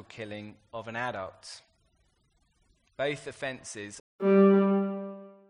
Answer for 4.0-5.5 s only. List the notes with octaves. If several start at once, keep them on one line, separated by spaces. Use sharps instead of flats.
G3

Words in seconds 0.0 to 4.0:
killing of an adult. Both offenses